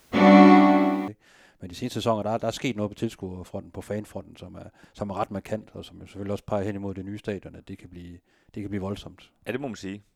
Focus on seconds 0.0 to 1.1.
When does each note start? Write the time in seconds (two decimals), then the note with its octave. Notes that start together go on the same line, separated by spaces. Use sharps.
0.14 G3 B3 C#4 D4 E4 F#4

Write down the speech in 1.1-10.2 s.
Ikke? Men de seneste sæsoner, der, der er sket noget på tilskuerfronten, på fanfronten, som er, som er ret markant, og som selvfølgelig også peger hen imod det nye stadion, at det kan blive, det kan blive voldsomt. Ja, det må man sige.